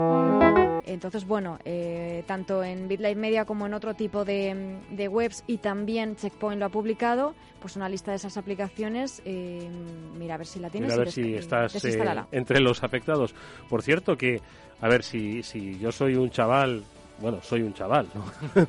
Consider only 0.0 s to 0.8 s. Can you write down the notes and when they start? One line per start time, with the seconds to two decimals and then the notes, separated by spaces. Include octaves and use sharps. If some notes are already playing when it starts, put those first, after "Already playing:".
Already playing: E3
0.09 C4
0.25 G#3
0.41 E3 E4
0.56 E3 F#4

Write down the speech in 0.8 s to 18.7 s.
Entonces, bueno, eh, tanto en BitLife Media como en otro tipo de, webs y también Checkpoint lo ha publicado, pues una lista de esas aplicaciones. Eh, mira a ver si la tienes. Mira a ver si estás eh, entre los afectados. Por cierto, que, a ver, si, si yo soy un chaval, bueno, soy un chaval, ¿no?